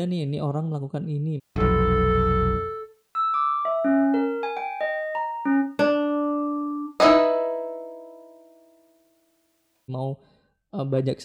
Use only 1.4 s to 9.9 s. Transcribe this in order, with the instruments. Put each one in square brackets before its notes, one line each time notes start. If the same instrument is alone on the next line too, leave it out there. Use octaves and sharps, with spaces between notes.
[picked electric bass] F1 B1 [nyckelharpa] A4
[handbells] E6
D6
E5
C#4
A#4
G#5
G5
D#5
A#5
C#4
[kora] D4
[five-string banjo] D#4 E4 B4 D#5